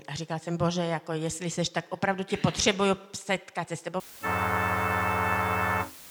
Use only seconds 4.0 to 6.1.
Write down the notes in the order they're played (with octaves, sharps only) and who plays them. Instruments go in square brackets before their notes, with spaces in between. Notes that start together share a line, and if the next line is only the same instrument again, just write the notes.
[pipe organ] F2 G#2 F#3 A4 A5